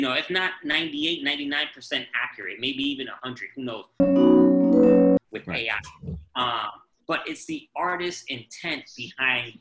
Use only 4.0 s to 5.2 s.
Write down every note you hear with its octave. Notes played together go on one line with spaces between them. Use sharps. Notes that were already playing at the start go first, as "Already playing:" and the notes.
Already playing: F#3 C#4 C#5
B3 D#4 F#4
F#3
A#3 D#4
B4
F#3 C#4 C#5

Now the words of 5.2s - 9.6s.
with right. AI. Um, but it's the artist's intent behind